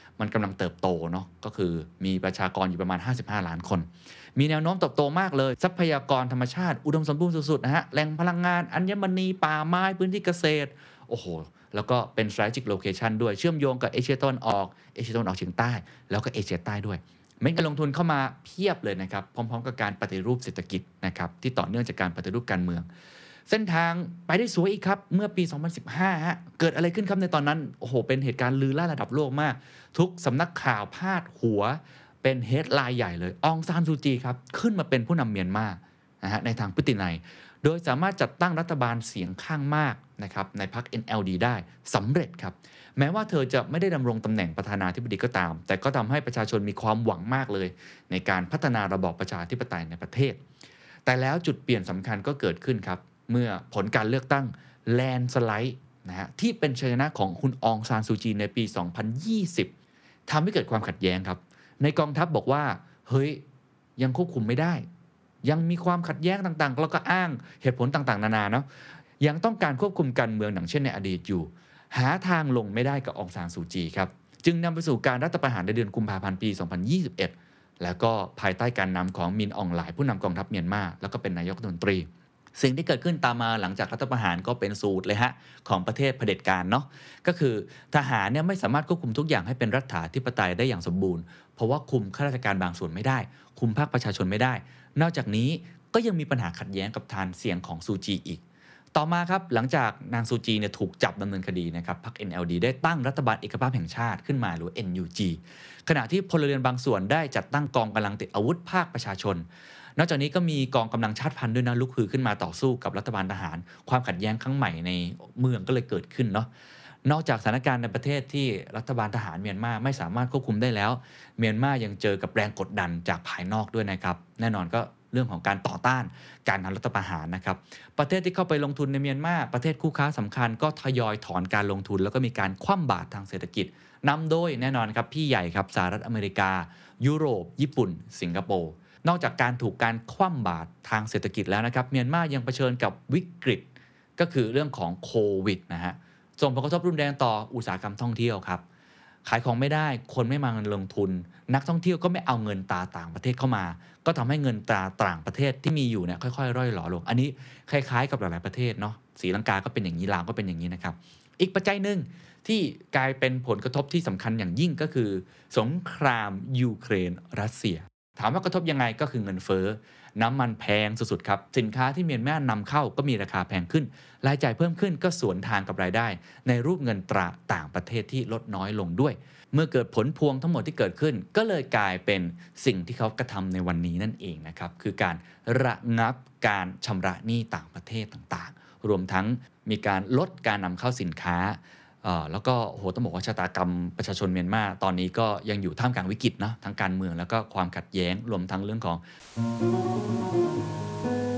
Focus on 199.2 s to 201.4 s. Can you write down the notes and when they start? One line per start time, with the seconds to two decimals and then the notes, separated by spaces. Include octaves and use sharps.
199.36 A#2
199.60 A#2 F3 F4
199.72 F#3 F#4
199.84 A#2 F#3 F#4
199.96 G#3 G#4
200.08 A#2 F#3 F#4
200.20 F#3 F#4
200.32 A#2 F3 F4
200.44 D#3 D#4
200.56 G#2 D#3 D#4
200.81 G#3
201.04 G#2 B3